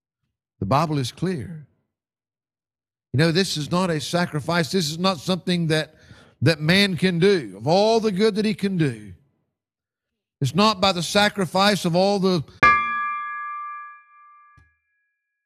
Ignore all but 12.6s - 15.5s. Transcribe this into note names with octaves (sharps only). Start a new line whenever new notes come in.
D6 G#6 C7 D7